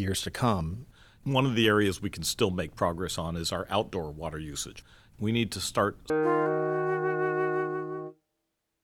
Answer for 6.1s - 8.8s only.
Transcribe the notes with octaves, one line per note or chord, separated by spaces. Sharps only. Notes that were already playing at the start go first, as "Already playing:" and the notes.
Already playing: D#3
F4
F#4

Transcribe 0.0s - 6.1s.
years to come? One of the areas we can still make progress on is our outdoor water usage. We need to start